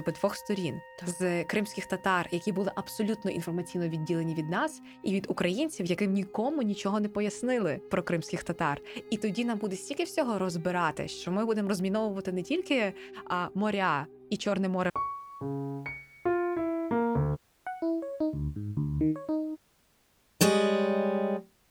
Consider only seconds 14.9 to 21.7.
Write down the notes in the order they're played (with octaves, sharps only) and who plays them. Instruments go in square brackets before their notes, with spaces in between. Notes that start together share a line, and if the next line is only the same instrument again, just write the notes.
[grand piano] C#6
C#3
C#7
F4
E4
A#3
D2
[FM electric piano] F#5
E4
C#5
D#4
D2
G#2
D2
D#3
C#5
D#4
[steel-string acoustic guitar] G3 G#3 C#5 D#5